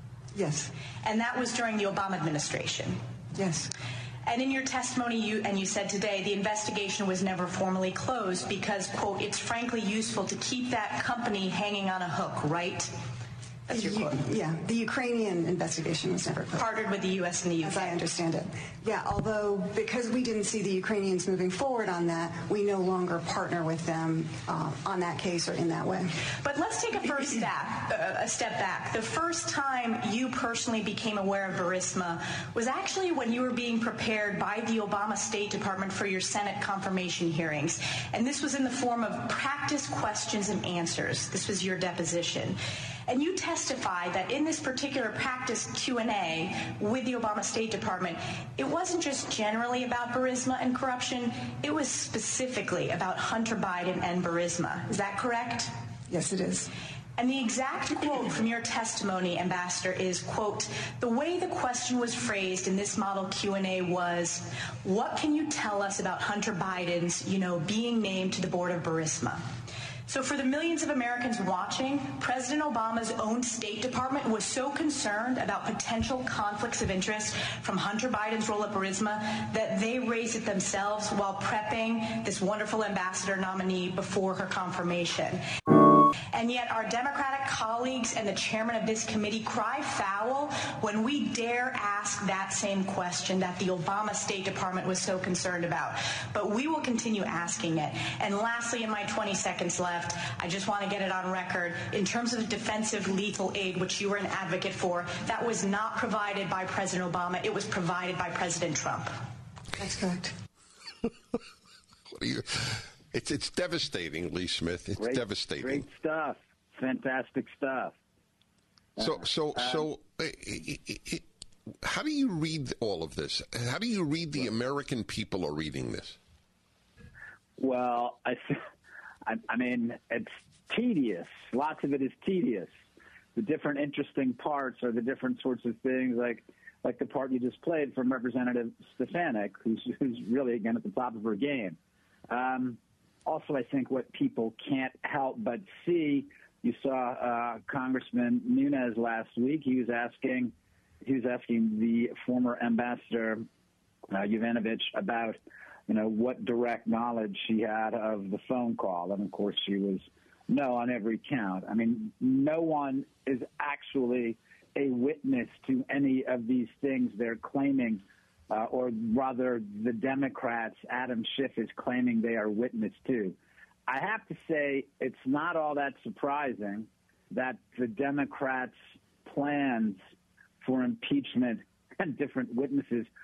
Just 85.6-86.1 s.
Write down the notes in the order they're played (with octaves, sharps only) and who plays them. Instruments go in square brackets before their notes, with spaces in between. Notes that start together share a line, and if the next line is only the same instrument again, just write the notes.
[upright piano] D#3 F#3 A3 D4 [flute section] C#6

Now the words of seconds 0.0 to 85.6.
Yes. And that was during the Obama administration. Yes. And in your testimony, you and you said today the investigation was never formally closed because, quote, it's frankly useful to keep that company hanging on a hook, right? That's your You- quote. yeah, the Ukrainian investigation was never closed. Partnered with the U.S. and the UK. As I understand it. Yeah, although because we didn't see the Ukrainians moving forward on that, we no longer partner with them uh, on that case or in that way. But let's take a first step, uh, a step back. The first time you personally became aware of Burisma was actually when you were being prepared by the Obama State Department for your Senate confirmation hearings, and this was in the form of practice questions and answers. This was your deposition. And you testified that in this particular practice Q&A with the Obama State Department, it wasn't just generally about Burisma and corruption, it was specifically about Hunter Biden and Burisma. Is that correct? Yes, it is. And the exact quote from your testimony, Ambassador, is, quote, the way the question was phrased in this model Q&A was, what can you tell us about Hunter Biden's, you know, being named to the board of Burisma? So for the millions of Americans watching, President Obama's own State Department was so concerned about potential conflicts of interest from Hunter Biden's role at Burisma that they raised it themselves while prepping this wonderful ambassador nominee before her confirmation.